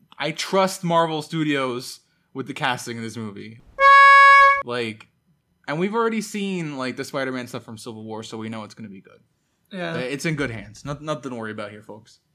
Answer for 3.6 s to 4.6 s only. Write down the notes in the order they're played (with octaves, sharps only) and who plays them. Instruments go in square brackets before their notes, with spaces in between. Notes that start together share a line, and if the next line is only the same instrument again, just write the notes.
[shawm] C#5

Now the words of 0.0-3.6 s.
I trust Marvel Studios with the casting in this movie.